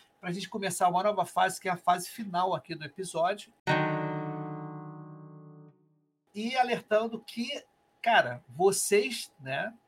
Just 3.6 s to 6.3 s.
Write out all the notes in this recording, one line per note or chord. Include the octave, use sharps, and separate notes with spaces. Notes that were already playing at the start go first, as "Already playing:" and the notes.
D3 D#3 F#3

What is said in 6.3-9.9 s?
e alertando que, cara, vocês, né,